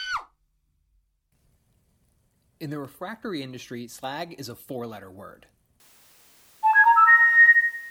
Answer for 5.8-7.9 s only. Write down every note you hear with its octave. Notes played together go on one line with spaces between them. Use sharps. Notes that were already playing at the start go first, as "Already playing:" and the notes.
A5
G#6
A#5
E6
A#6